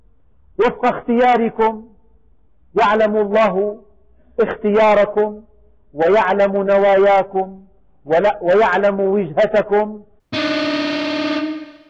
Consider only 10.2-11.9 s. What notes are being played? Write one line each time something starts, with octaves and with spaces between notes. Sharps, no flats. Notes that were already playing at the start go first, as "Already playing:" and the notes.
D4 D#4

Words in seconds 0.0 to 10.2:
وفق اختياركم يعلم الله اختياركم ويعلم نواياكم ويعلم وجهتكم.